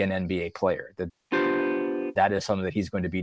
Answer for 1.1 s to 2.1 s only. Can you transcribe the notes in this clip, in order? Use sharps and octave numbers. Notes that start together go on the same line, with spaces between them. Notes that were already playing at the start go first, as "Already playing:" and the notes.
B3 D4 F4 G4 C5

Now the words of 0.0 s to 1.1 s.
an NBA player. That